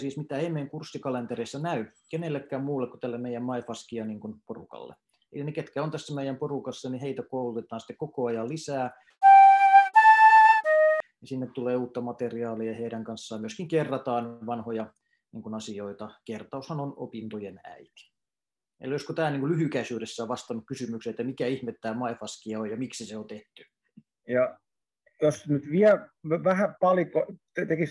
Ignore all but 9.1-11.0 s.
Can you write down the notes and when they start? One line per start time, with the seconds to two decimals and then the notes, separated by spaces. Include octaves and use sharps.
9.22 G5
9.94 A5
10.65 D#5